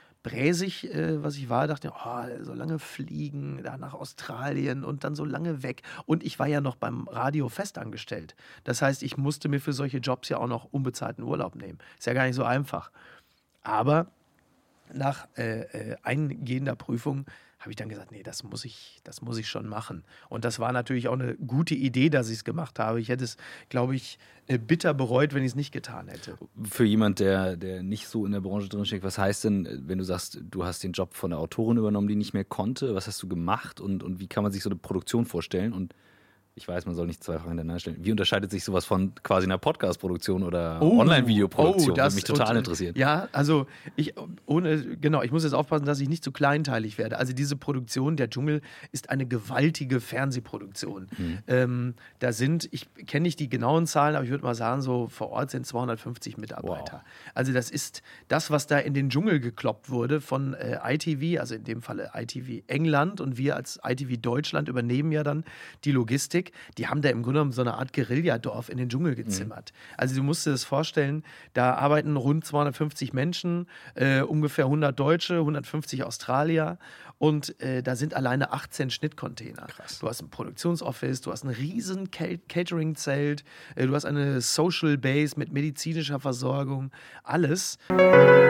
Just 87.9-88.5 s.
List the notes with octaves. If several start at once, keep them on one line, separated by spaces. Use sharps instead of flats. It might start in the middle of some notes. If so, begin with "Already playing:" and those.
Already playing: F#3 C4
C#5
C#3 B4
B4